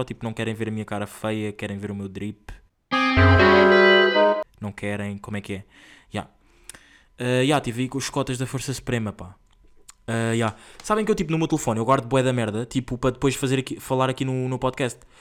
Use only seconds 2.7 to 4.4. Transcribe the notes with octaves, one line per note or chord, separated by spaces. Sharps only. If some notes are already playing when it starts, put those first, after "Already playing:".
C4 G#5 D6 D#6
F#2 G#4 C5 E5
G3 C#4 D4 F#4
B4
G#3 D#4